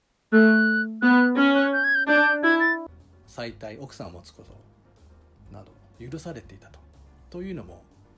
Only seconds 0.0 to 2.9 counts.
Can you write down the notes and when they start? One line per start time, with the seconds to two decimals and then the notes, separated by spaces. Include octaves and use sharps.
0.32 A3 F#6
1.02 B3 F#6
1.37 C#4 F6
1.55 F#6
1.73 G6
1.84 G#6
1.95 G6
2.08 D4 G6
2.43 E4 G#6
2.60 A6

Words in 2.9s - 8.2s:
再退奥さんを持つことなど許されていたと。というのも、